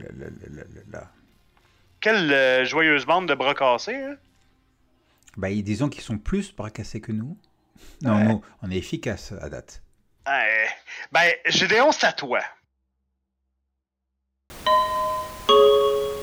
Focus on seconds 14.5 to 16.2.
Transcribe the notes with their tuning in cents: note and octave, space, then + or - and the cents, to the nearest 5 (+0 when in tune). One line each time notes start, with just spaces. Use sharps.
D#5 +0 C6 -45
G#4 +15 C#5 +0 C#6 +0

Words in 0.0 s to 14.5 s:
là là là là là. Quelle euh, joyeuse bande de bras cassés, hein? Ben, disons qu'ils sont plus bras cassés que nous. Non, non, on est efficace à date. Ouais. Ben, Gédéon, c'est à toi.